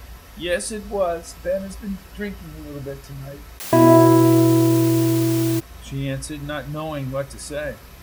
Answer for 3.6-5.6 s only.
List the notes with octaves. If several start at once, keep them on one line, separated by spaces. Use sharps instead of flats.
B2 E4